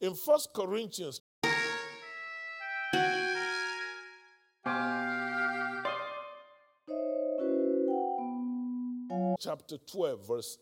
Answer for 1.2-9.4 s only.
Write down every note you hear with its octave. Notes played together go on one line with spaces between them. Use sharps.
A#4 C#5
E5
G5
F#4 G#5
A#4
B2 G4 C5 F5 G#5 D6
D5 C6 D#6
D#4 C5 C#5 D#5 E5
C#4 E4 F#4 B4 C5
F#5 G5
B3
F#3 F4 C#5 F5 G#5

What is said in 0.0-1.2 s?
In 1 Corinthians